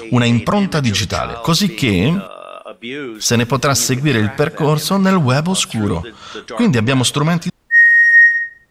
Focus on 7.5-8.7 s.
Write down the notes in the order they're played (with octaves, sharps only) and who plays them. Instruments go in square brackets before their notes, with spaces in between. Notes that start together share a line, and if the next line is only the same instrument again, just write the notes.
[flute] A#6